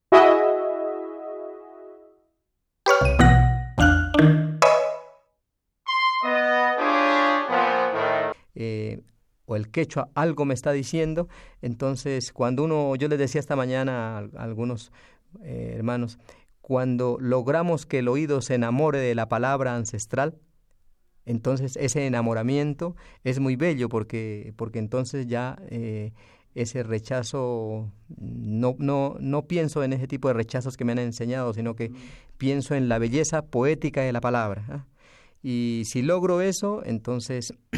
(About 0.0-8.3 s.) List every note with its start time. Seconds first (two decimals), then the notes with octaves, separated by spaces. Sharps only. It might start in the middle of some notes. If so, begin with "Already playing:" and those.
0.12 E4 F#4 G#4 D#5 E5
2.86 G4 B4 C#5 F6
3.01 C2 D#7
3.19 A#1 B2 E3 F#5 A#6
3.78 A1 E2 D4 F5 F6 F#6
4.14 D#3 D4
4.62 B4 C#5 D#5 E5 G#5 B5
5.87 C6
6.23 B3 D#5
6.78 D4 F4 G4 G#4 C#5
7.48 A#2 F3 B3
7.93 A2 D#3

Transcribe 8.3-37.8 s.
eh, o el quechua algo me está diciendo, entonces cuando uno, yo les decía esta mañana a, algunos eh, hermanos, cuando logramos que el oído se enamore de la palabra ancestral, entonces ese enamoramiento es muy bello porque, porque entonces ya eh, ese rechazo, no, no, no pienso en ese tipo de rechazos que me han enseñado, sino que pienso en la belleza poética de la palabra. ¿ah? Y si logro eso, entonces